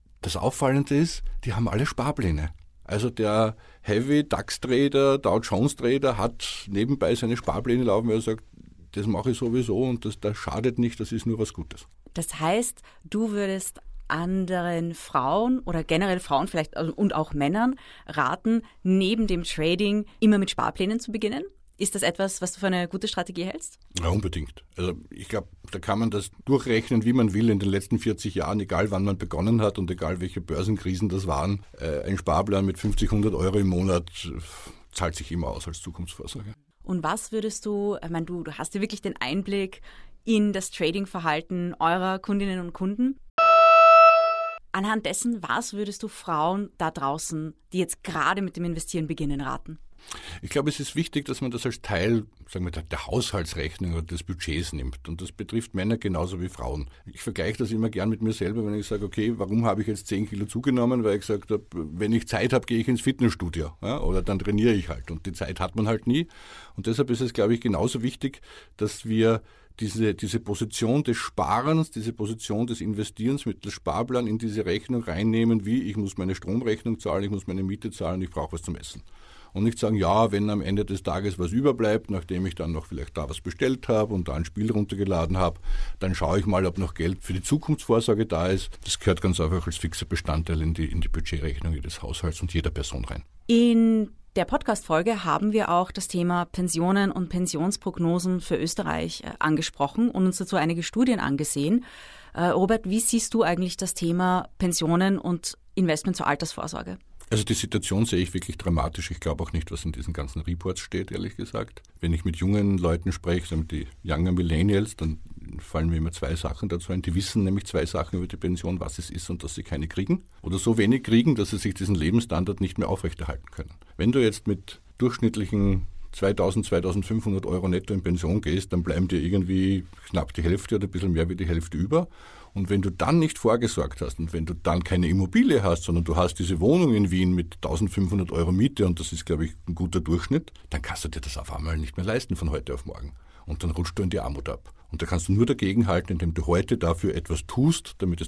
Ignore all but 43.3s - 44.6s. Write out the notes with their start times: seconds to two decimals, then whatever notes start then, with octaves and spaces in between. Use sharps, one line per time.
43.38 E5